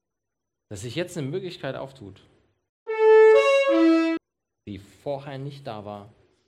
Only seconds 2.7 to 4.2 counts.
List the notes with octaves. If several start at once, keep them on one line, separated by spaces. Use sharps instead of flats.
A4
C#5
E4